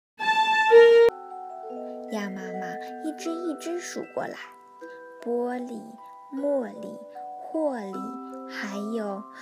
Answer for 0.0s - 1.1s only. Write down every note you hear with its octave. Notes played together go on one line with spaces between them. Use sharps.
A5
A#4